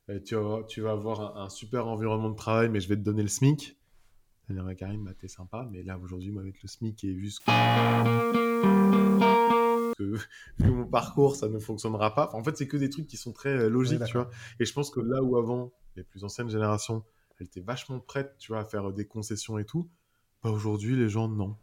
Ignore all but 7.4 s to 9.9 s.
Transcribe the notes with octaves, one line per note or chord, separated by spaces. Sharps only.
A#2 G#4
A#3
A#3
A#3
G3
A#3
A#3 A#4
A#3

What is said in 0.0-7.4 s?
tu, vas, tu vas avoir un, un super environnement de travail, mais je vais te donner le SMIC. Dire Karim, bah, t'es sympa, mais là aujourd'hui, moi avec le SMIC et vu ce